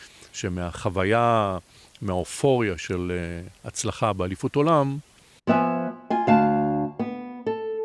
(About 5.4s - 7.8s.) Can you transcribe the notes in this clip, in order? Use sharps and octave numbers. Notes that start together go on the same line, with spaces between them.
F3 B3 E5 G#5
F4 G#5
D2 F5 A5
B3
A4